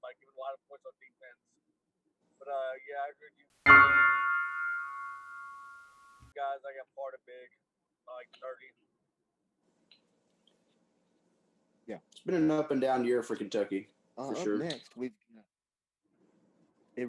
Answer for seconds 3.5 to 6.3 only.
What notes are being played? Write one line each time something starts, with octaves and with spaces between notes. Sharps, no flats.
C#6 D#6 F6 F#6 A6 C7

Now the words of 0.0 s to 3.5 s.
like giving a lot of points on defense. But uh, yeah, I agree with you